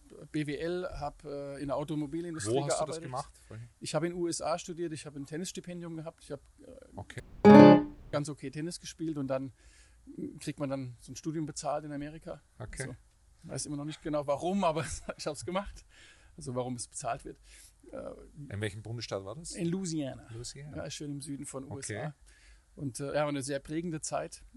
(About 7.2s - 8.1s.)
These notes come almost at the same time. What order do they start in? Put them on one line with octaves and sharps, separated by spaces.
G#3 C#3 D4 F3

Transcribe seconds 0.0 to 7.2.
BWL, habe äh, in der Automobilindustrie Wo hast gearbeitet. du das gemacht? Ich habe in den USA studiert, ich habe ein Tennisstipendium gehabt, ich habe äh, okay.